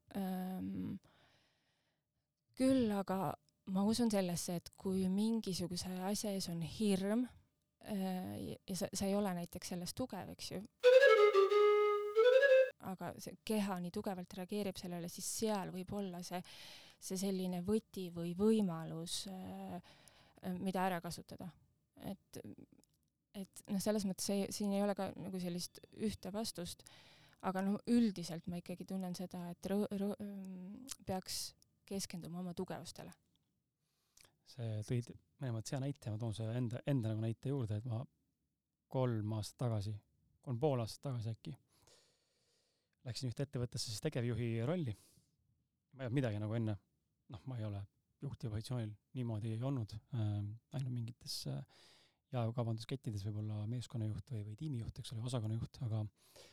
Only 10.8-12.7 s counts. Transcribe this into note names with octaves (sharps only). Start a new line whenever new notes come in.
B4
C5
C#5
A4
G#4
G4
G#4
A4
B4
C5
C#5
C5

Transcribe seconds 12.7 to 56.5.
aga see keha nii tugevalt reageerib sellele, siis seal võib olla see, see selline võti või võimalus, äh, äh, mida ära kasutada. et, et noh, selles mõttes see, siin ei ole ka nagu sellist ühte vastust, aga noh, üldiselt ma ikkagi tunnen seda, et rõ-, rõ-, mm, peaks keskenduma oma tugevustele. see tõid mõttes hea näite, ma toon selle enda, enda nagu näite juurde, et ma kolm aastat tagasi, kolm pool aastat tagasi äkki läksin ühte ettevõttesse siis tegevjuhi rolli. ma ei olnud midagi nagu enne, noh, ma ei ole juhtiva positsioonil niimoodi ei olnud äh,, ainult mingites äh, jaekaubanduskettides võib-olla meeskonnajuht või, või tiimijuht, eks ole, osakonnajuht, aga